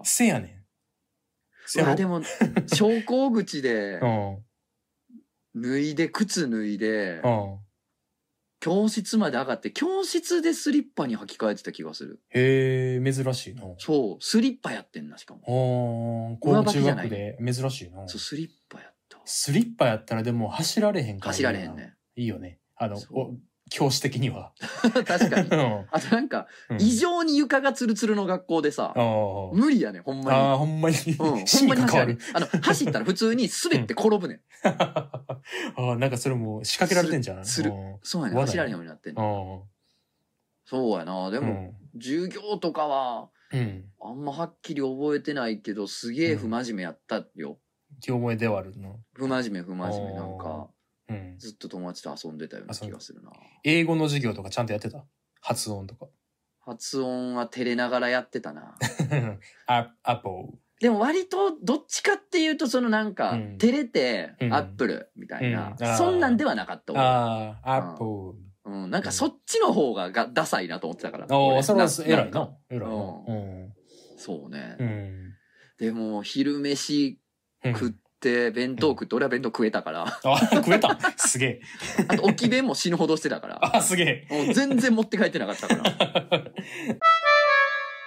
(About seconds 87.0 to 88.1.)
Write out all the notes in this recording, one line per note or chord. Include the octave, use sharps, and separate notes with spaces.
E5
D5
C#5